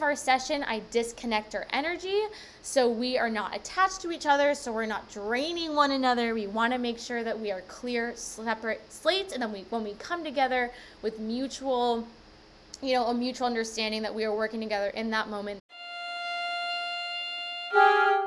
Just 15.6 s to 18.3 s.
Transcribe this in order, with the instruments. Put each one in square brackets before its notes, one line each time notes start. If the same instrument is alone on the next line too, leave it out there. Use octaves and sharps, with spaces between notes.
[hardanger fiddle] F5
[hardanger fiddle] G4 G5 [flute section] G#4 F6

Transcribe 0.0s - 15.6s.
our session, I disconnect our energy so we are not attached to each other, so we're not draining one another. We want to make sure that we are clear, separate slates, and then we, when we come together with mutual, you know, a mutual understanding that we are working together in that moment,